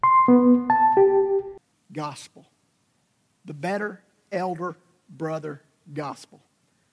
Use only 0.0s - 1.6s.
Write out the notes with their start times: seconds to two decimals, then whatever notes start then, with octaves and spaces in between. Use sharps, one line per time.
0.04 C6
0.28 B3
0.70 A5
0.97 G4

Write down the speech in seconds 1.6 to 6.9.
gospel. The better elder brother gospel.